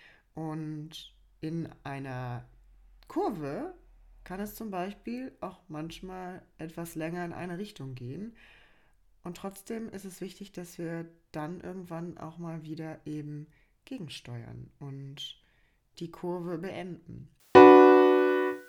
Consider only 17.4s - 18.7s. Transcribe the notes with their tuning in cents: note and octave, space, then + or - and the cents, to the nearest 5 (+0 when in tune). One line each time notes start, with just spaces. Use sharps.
D4 +0 F#4 +0 B4 +0